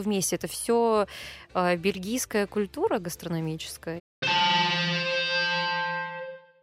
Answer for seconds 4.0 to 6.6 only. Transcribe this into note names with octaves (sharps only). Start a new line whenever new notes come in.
C5 A5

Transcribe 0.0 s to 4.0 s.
вместе. Это все э, бельгийская культура гастрономическая?